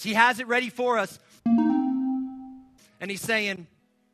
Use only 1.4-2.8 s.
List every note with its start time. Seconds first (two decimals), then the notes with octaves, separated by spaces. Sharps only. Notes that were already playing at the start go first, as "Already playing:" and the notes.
1.46 A#3
1.58 D#4
1.70 C4